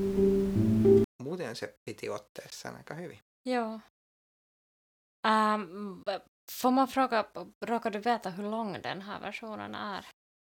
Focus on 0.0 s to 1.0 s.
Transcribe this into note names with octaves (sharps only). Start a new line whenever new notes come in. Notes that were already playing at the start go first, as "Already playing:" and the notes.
Already playing: G3
G3
A2
G4